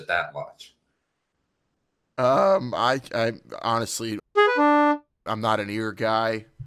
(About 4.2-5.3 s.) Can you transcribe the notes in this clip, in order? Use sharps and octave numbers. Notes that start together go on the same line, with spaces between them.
G#4
B4
D4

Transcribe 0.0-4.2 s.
it that much. Um, I, I honestly,